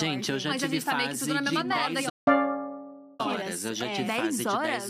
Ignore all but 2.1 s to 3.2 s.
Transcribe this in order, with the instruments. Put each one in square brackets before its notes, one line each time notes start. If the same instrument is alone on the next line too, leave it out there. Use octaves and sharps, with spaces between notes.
[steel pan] C#4 D5 F5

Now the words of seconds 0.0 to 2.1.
Gente, eu já Mas tive tá fase de merda 10 aqui.